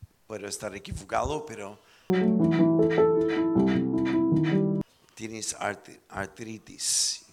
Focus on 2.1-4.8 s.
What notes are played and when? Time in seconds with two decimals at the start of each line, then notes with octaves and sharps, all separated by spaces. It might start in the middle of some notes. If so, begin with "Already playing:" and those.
Already playing: F#3 G3
2.21 A3
2.40 E3
2.59 E3
2.79 A4
2.98 A4
3.17 E4
3.36 E4
3.55 C2
3.75 C2
3.93 E4
4.13 E4
4.32 D#3
4.51 G3